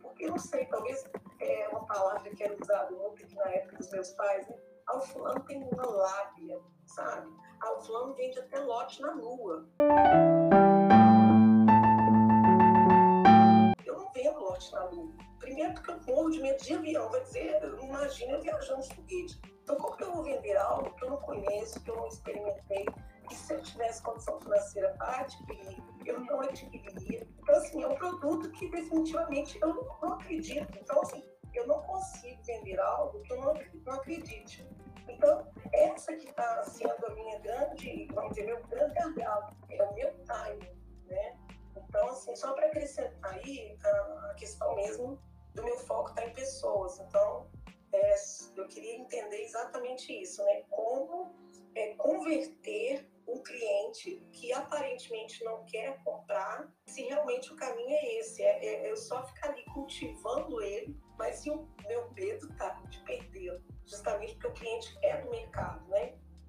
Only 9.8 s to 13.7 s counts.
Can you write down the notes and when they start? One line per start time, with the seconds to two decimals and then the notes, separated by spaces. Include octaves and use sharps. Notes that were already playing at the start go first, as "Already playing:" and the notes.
Already playing: D4 D5
9.90 A5
9.97 G5
10.05 F#5
10.12 E3 E5
10.51 G3 G5
10.90 A2 G5
11.30 A2
11.68 A2 A5
11.83 A5
11.98 A5
12.07 A2
12.14 A5
12.29 A5
12.44 A5
12.47 F#3
12.60 A5
12.75 A5
12.86 F#3 A5
13.25 A2 G5